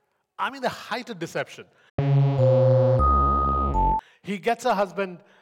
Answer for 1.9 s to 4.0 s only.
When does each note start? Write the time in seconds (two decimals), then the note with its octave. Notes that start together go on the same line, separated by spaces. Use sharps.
1.98 C#3
2.38 B2 C5
2.99 C#2 D#6
3.74 F#1 A5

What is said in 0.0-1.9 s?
I mean, the height of deception.